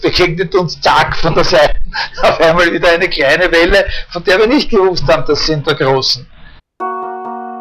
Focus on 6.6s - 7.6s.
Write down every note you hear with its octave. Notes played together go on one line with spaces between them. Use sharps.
A#3 F#4
A#3
A#3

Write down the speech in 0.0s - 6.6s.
begegnet uns zack von der Seite auf einmal wieder eine kleine Welle, von der wir nicht gewusst haben, dass sie in der großen